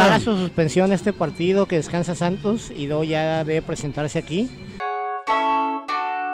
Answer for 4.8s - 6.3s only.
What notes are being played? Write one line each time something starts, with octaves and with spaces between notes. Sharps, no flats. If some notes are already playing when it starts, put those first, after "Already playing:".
Already playing: G#4 C#5 F#5
C#4 E4 A4 E5
D4 F#4 A4